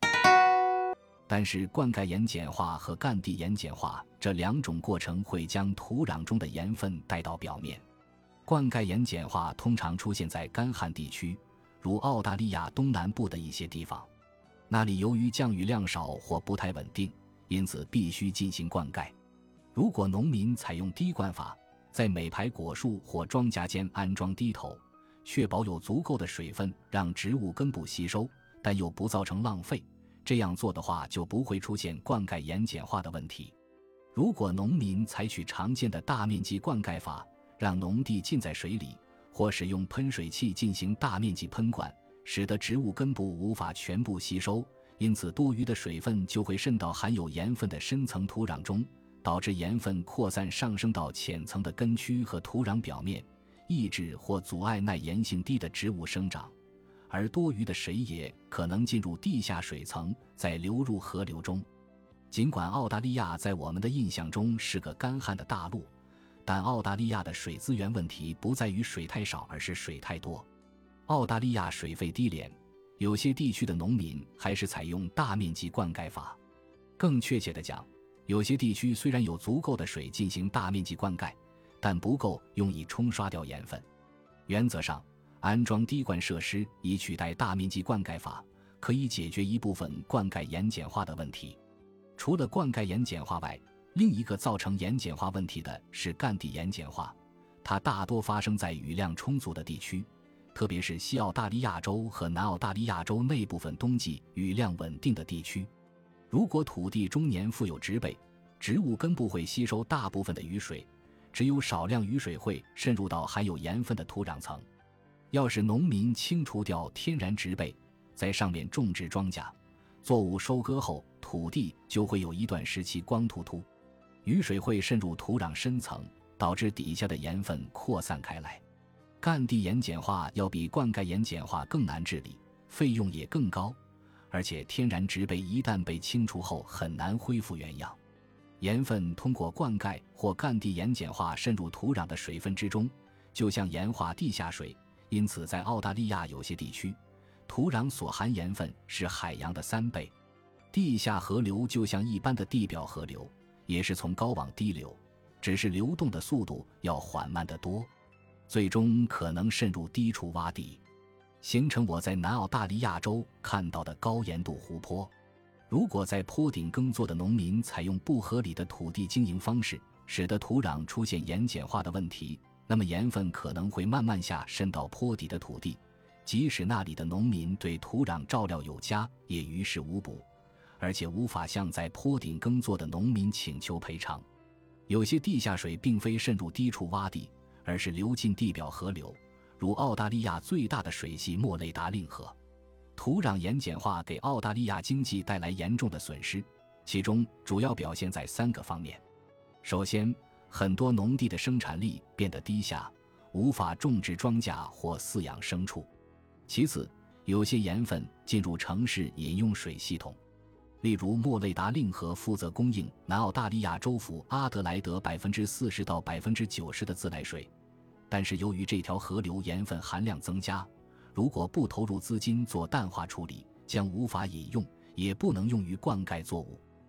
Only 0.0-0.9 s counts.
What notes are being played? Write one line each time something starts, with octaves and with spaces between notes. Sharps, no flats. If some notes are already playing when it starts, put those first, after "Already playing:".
A#4
B4
F#4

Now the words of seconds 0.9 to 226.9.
但是灌溉盐碱化和干地盐碱化这两种过程会将土壤中的盐分带到表面。灌溉盐碱化通常出现在干旱地区，如澳大利亚东南部的一些地方，那里由于降雨量少或不太稳定。因此，必须进行灌溉。如果农民采用滴灌法，在每排果树或庄稼间安装滴头，确保有足够的水分让植物根部吸收，但又不造成浪费，这样做的话就不会出现灌溉盐碱化的问题。如果农民采取常见的大面积灌溉法，让农地浸在水里，或使用喷水器进行大面积喷灌，使得植物根部无法全部吸收。因此，多余的水分就会渗到含有盐分的深层土壤中，导致盐分扩散上升到浅层的根区和土壤表面，抑制或阻碍耐盐性低的植物生长，而多余的水也可能进入地下水层，再流入河流中。尽管澳大利亚在我们的印象中是个干旱的大陆，但澳大利亚的水资源问题不在于水太少，而是水太多。澳大利亚水费低廉，有些地区的农民还是采用大面积灌溉法。更确切的讲，有些地区虽然有足够的水进行大面积灌溉，但不够用以冲刷掉盐分。原则上，安装滴灌设施以取代大面积灌溉法，可以解决一部分灌溉盐碱化的问题。除了灌溉盐碱化外，另一个造成盐碱化问题的是干地盐碱化，它大多发生在雨量充足的地区。特别是西澳大利亚州和南澳大利亚州内部分冬季雨量稳定的地区，如果土地终年富有植被，植物根部会吸收大部分的雨水，只有少量雨水会渗入到含有盐分的土壤层。要是农民清除掉天然植被，在上面种植庄稼，作物收割后，土地就会有一段时期光秃秃，雨水会渗入土壤深层，导致底下的盐分扩散开来。干地盐碱化要比灌溉盐碱化更难治理，费用也更高，而且天然植被一旦被清除后很难恢复原样。盐分通过灌溉或干地盐碱化渗入土壤的水分之中，就像盐化地下水。因此，在澳大利亚有些地区，土壤所含盐分是海洋的三倍。地下河流就像一般的地表河流，也是从高往低流，只是流动的速度要缓慢得多。最终可能渗入低处洼地，形成我在南澳大利亚州看到的高盐度湖泊。如果在坡顶耕作的农民采用不合理的土地经营方式，使得土壤出现盐碱化的问题，那么盐分可能会慢慢下渗到坡底的土地。即使那里的农民对土壤照料有加，也于事无补，而且无法向在坡顶耕作的农民请求赔偿。有些地下水并非渗入低处洼地。而是流进地表河流，如澳大利亚最大的水系莫雷达令河。土壤盐碱化给澳大利亚经济带来严重的损失，其中主要表现在三个方面：首先，很多农地的生产力变得低下，无法种植庄稼或饲养牲畜；其次，有些盐分进入城市饮用水系统。例如，莫雷达令河负责供应南澳大利亚州府阿德莱德百分之四十到百分之九十的自来水，但是由于这条河流盐分含量增加，如果不投入资金做淡化处理，将无法饮用，也不能用于灌溉作物。